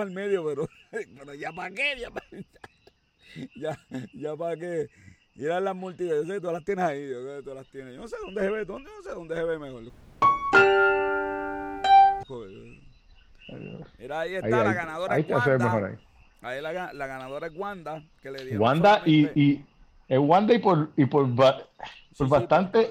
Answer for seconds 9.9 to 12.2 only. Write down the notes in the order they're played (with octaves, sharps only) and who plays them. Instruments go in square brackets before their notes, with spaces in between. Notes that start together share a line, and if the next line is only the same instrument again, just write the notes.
[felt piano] C#6
[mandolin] D4 [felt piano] G4 F6 E7
[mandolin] G5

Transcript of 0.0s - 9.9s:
al medio, pero, pero ya para qué, ya para ya, ya para qué. Mira las multitudes, yo sé que tú las tienes ahí, yo sé que tú las tienes. Yo no sé dónde se ve, dónde, no sé dónde se ve mejor,